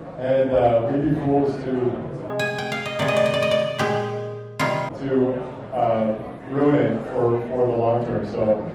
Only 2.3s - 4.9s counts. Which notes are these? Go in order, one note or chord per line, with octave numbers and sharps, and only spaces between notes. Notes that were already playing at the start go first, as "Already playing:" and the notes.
Already playing: C3 F3 G#3
G#5
G5
F5
D#5
C3 D#3 G#3 D5
D#5
D5
D#5
D5
D#5
D5
A#2 G#3 G4
C3 D#3 G3 F4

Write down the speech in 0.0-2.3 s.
And uh, we'd be fools to